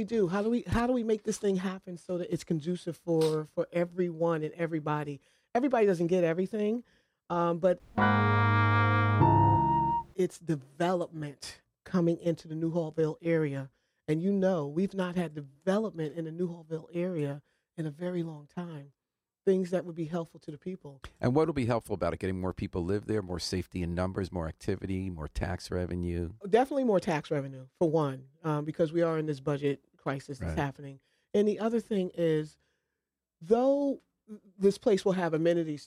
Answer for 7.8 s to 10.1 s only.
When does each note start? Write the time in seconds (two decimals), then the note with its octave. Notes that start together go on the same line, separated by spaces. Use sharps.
7.98 G#2 A#3 F#5 B5 F#6
9.20 C#2 E3 A5 A#5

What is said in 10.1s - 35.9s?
it's development coming into the Newhallville area, and you know we've not had development in the Newhallville area in a very long time. Things that would be helpful to the people. And what will be helpful about it? Getting more people live there, more safety in numbers, more activity, more tax revenue. Definitely more tax revenue for one, um, because we are in this budget crisis that's Right. happening. And the other thing is, though this place will have amenities